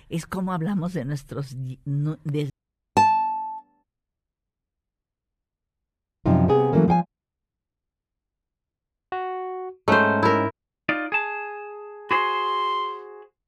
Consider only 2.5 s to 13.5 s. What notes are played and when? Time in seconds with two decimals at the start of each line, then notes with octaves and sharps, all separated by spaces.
2.97 A5
6.26 F#2 C3 F3 D#4 F4
6.48 C3 B3 G#4
6.72 E3 F#3 A3 A#3 C#4
6.88 F3 F5 G5 G#5
9.12 F#4
9.88 G#2 A3 C#4 D#4 C5
10.23 E4 A#4
10.89 D#4 F4 D5
11.12 G#4 A5
12.11 F#4 G#4 C5 C6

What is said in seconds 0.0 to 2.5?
es cómo hablamos de nuestros, de